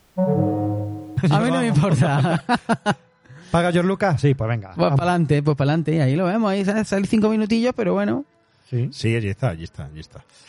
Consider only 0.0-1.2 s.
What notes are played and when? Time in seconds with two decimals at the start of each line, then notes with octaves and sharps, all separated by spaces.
0.17 F#3
0.26 D3
0.35 G#2